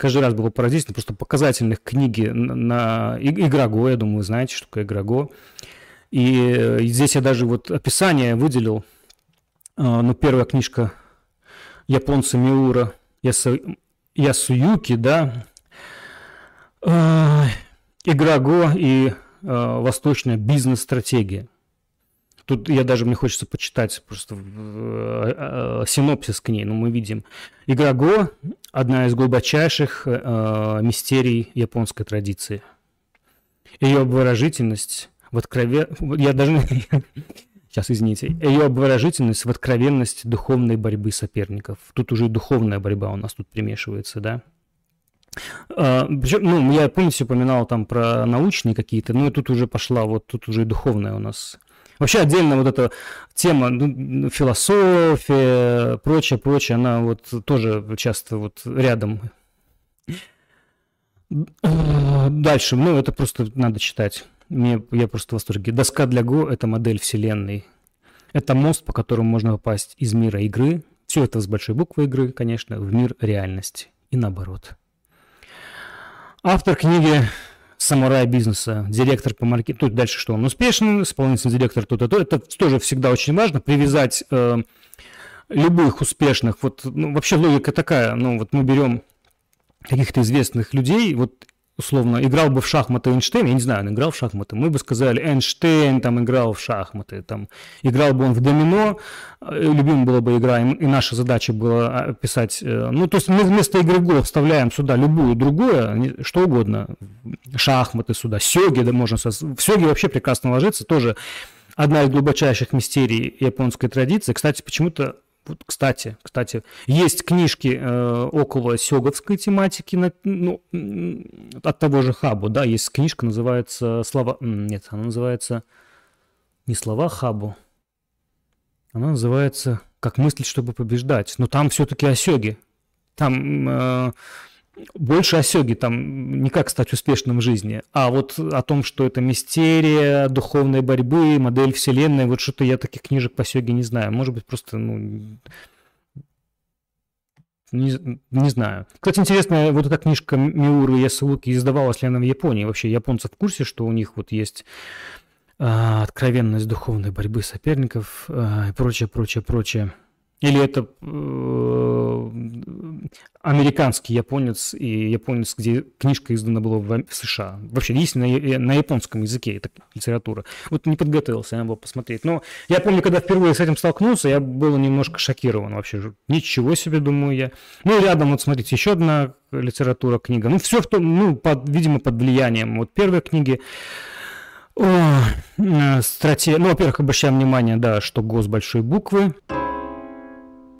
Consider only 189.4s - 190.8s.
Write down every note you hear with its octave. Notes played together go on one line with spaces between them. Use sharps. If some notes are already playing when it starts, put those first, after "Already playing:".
C2 C4 C#4 D#4 E4 G#4 C5 E7